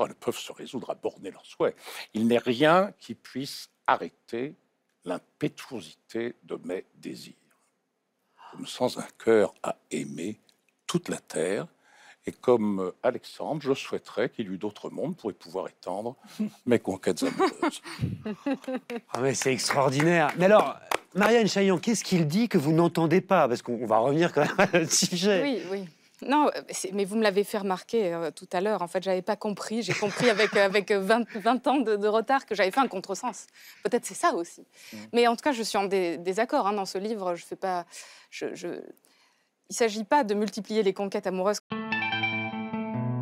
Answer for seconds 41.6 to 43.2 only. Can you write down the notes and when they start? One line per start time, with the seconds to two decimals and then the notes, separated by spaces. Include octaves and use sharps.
41.72 A3
41.92 A2 A5
42.02 G5
42.12 A2 G5
42.23 G5
42.33 A3
42.53 A3
42.73 A3
42.94 B2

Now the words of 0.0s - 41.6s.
et ne peuvent se résoudre à borner leurs souhaits. Il n'est rien qui puisse arrêter l'impétuosité de mes désirs. Comme sans un cœur à aimer toute la terre, et comme euh, Alexandre, je souhaiterais qu'il y eût d'autres mondes pour y pouvoir étendre mes conquêtes amoureuses. Ah mais c'est extraordinaire. Mais alors, Marianne Chaillan, qu'est-ce qu'il dit que vous n'entendez pas? Parce qu'on va revenir quand même à notre sujet. Oui, oui. Non, euh, mais vous me l'avez fait remarquer euh, tout à l'heure. En fait, j'avais pas compris. J'ai compris avec, avec euh, 20, 20 ans de, de retard que j'avais fait un contresens. Peut-être c'est ça aussi. Mais en tout cas, je suis en dé- désaccord hein, dans ce livre. Je fais pas. Je, je- Il ne s'agit pas de multiplier les conquêtes amoureuses